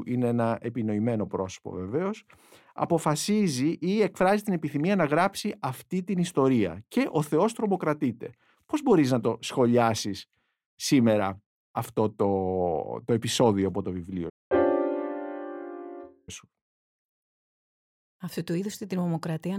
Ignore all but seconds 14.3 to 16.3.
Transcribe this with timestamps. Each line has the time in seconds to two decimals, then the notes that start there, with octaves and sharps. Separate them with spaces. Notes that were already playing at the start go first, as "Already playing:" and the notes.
14.51 C#4 D4 F4 G4 C5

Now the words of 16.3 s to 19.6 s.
σου; Αυτού του είδους την τρομοκρατία